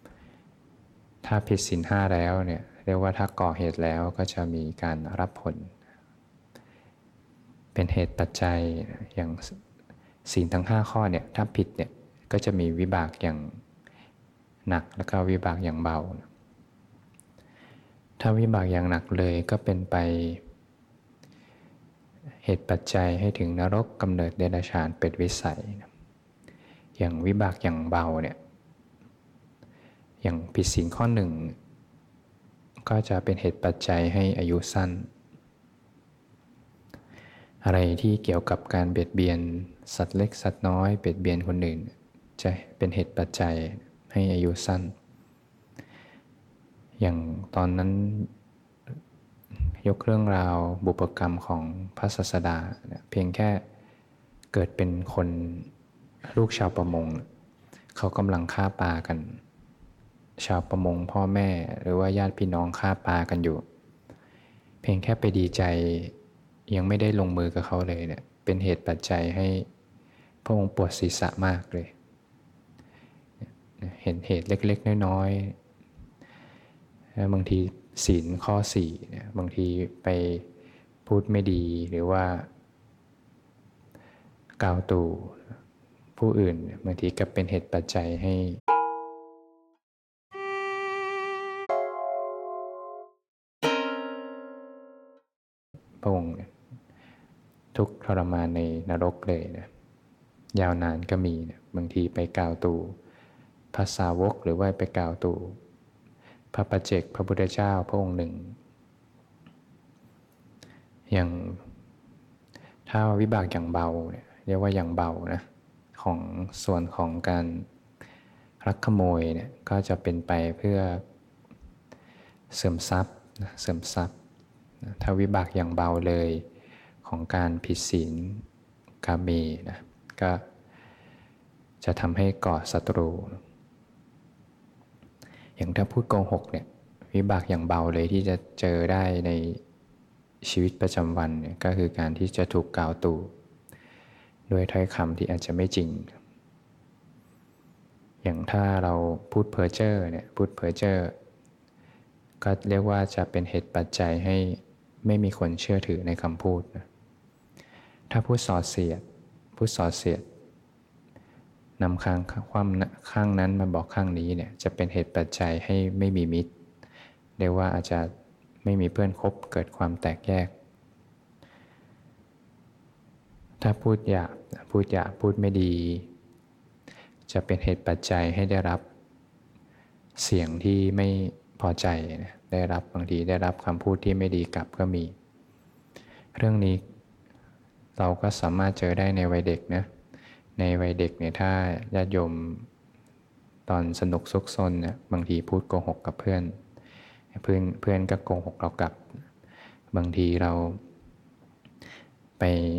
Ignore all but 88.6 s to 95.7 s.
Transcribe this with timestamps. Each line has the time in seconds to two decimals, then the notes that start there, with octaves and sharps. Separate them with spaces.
88.68 E4 A#4 G#5 B5
90.36 G4
91.69 F#4 G#4 C#5 E5 F5 C6
93.63 C4 C#4 A#4 D#5